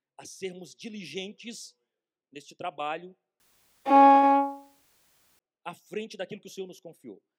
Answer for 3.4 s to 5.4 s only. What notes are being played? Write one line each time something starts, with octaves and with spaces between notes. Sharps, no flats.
C#4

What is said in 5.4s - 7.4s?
à frente daquilo que o Senhor nos confiou.